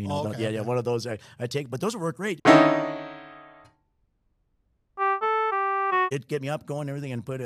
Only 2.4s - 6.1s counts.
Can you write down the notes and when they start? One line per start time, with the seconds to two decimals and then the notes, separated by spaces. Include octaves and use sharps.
2.45 D3 D#3 C#4 D#4 E4
4.99 G4
5.22 A4
5.52 G4
5.92 F#4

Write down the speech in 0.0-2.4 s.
You know, Oh, okay, yeah, yeah. okay. One of those I, I take, but those work great.